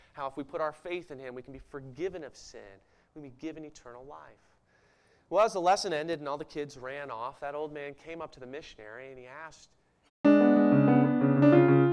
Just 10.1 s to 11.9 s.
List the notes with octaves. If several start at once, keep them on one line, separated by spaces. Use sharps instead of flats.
G#3 D4
B3
G#3
C#3
B3
B3
C#3
C#3
D4
C#3 F4
C#3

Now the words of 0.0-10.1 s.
How if we put our faith in him, we can be forgiven of sin, we can be given eternal life. Well, as the lesson ended and all the kids ran off, that old man came up to the missionary and he asked